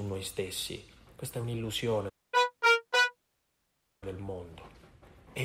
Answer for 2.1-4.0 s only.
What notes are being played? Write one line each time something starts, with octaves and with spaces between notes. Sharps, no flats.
B4
A#4
B4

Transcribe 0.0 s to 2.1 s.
noi stessi, questa è un'illusione